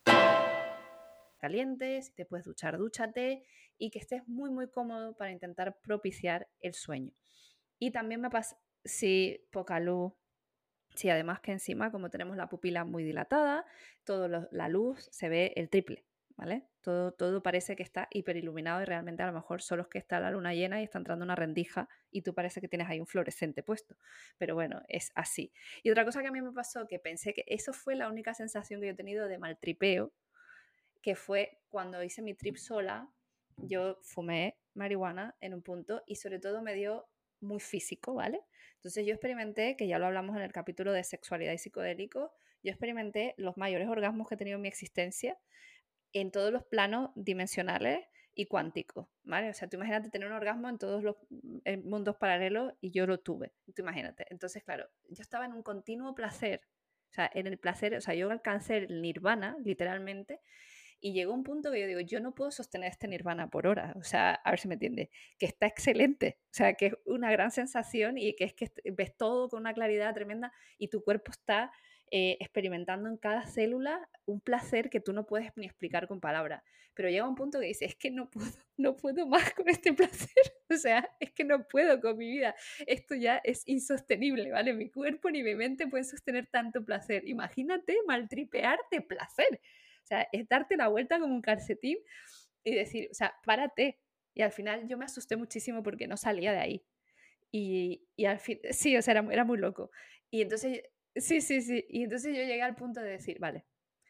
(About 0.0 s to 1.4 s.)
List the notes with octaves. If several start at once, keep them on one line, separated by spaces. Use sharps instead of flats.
C5 D5 E5 G#5 C6